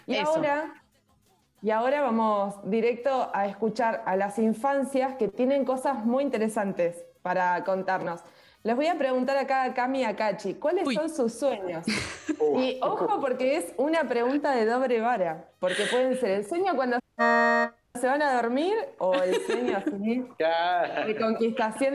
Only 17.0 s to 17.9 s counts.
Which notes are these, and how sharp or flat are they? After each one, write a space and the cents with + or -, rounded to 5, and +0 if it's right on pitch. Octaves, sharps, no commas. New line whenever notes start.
A#3 +0 D#5 +0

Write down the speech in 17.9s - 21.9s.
se van a dormir o el sueño así de conquistación